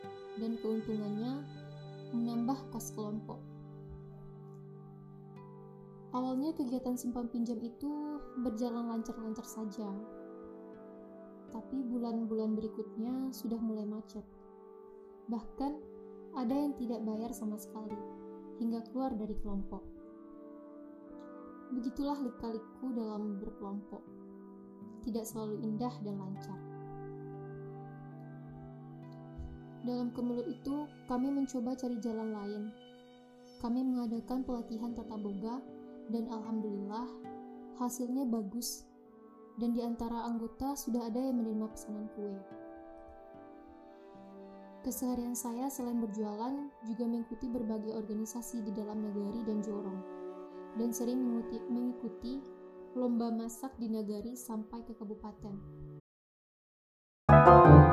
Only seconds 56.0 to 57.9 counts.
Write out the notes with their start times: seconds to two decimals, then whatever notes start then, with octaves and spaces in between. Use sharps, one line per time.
57.29 D2 B3 E5 G#5 D#6
57.46 F3 B3 C6
57.65 E2 D3 D#3 G5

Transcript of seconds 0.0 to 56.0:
dan keuntungannya menambah kas kelompok. Awalnya kegiatan simpan pinjam itu berjalan lancar-lancar saja. Tapi bulan-bulan berikutnya sudah mulai macet. Bahkan ada yang tidak bayar sama sekali hingga keluar dari kelompok. Begitulah lika-liku dalam berkelompok. Tidak selalu indah dan lancar. Dalam kemelut itu, kami mencoba cari jalan lain. Kami mengadakan pelatihan tata boga dan alhamdulillah hasilnya bagus. Dan di antara anggota sudah ada yang menerima pesanan kue. Keseharian saya selain berjualan juga mengikuti berbagai organisasi di dalam negari dan jorong. Dan sering mengikuti, lomba masak di negari sampai ke kabupaten.